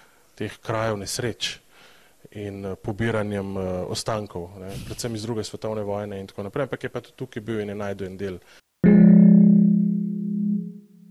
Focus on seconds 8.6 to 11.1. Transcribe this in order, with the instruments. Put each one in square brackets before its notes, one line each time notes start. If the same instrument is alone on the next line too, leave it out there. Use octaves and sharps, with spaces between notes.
[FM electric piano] F3 G#3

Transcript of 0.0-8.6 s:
teh krajev nesreč in uh, pobiranjem uh, ostankov, ne, predvsem iz druge svetovne vojne in tako naprej, ampak je pa tudi tukaj bil in je najdel en del